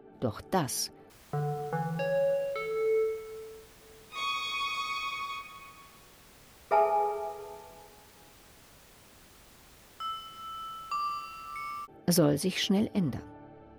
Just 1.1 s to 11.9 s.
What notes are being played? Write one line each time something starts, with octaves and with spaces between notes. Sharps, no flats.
D3
E3
C#5
A4
C#6 D#6
G#4 A4 B4 E5 G#5 A5
E6
D6
C#7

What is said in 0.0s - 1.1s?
Doch das